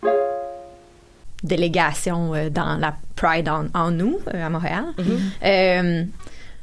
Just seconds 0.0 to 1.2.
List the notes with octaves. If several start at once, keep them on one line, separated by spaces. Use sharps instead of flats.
F4 G#4 C#5 F5